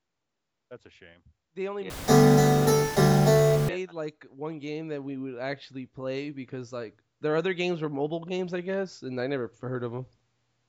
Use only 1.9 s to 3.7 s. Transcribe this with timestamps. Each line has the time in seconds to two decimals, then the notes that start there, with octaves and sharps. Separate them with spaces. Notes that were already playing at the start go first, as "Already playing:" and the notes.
2.08 D2 D3 G3 B3
2.37 B3
2.67 A4
2.97 D2 D3 G3
3.26 A3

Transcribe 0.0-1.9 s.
That's a shame. They only Yeah.